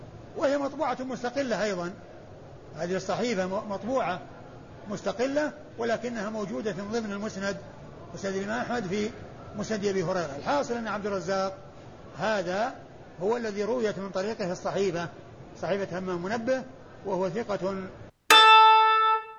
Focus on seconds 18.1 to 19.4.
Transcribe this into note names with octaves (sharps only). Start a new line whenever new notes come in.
A4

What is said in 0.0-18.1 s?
وهي مطبوعة مستقلة أيضا. هذه الصحيفة مطبوعة مستقلة ولكنها موجودة ضمن المسند مسند الإمام أحمد في مسند أبي هريرة. الحاصل أن عبد الرزاق هذا هو الذي رويت من طريقه الصحيفة. صحيفة همام منبه وهو ثقة